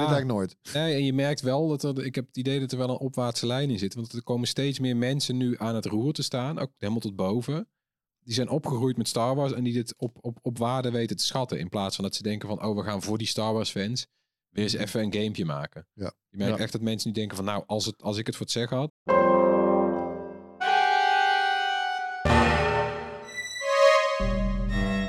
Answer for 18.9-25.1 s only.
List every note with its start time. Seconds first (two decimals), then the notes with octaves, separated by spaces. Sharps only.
19.09 F2 G3 C5 C#5 C6
20.61 G4 G#4 F#5
22.25 D#2 A#2 G#3 G4 D5
23.22 B6
23.60 C#5 D#5 C6
24.20 F1 A#2 G3
24.69 G2 E5 A#6